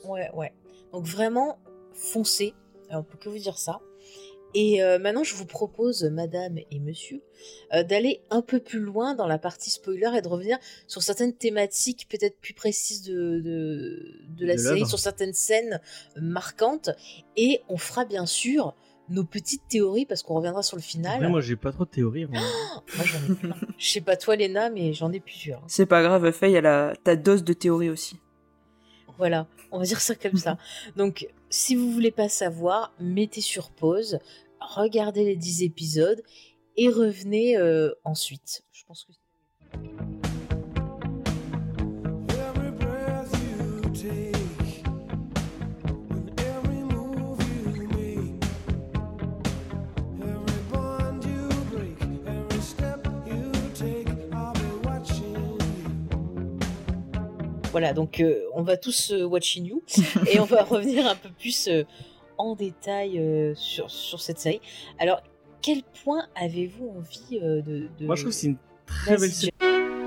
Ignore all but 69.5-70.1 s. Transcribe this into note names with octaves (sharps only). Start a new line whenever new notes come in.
B3 D#4 F#4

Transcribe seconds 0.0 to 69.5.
Ouais, ouais. Donc vraiment, foncez. Euh, On peut que vous dire ça. Et euh, maintenant, je vous propose, madame et monsieur, euh, d'aller un peu plus loin dans la partie spoiler et de revenir sur certaines thématiques peut-être plus précises de, de, de la De série, sur certaines scènes marquantes. Et on fera bien sûr nos petites théories parce qu'on reviendra sur le final. Après, moi, j'ai pas trop de théories. moi. Moi, j'en ai plein. Je sais pas toi, Léna, mais j'en ai plusieurs. C'est pas grave, Faye, elle a ta dose de théorie aussi. Voilà, on va dire ça comme ça. Donc, si vous voulez pas savoir, mettez sur pause, regardez les 10 épisodes et revenez euh, ensuite. Je pense que Every breath you take, voilà, donc euh, on va tous euh, watching you et on va revenir un peu plus euh, en détail sur, sur cette série. Alors, quel point avez-vous envie de, de- Moi, je trouve que c'est une très belle série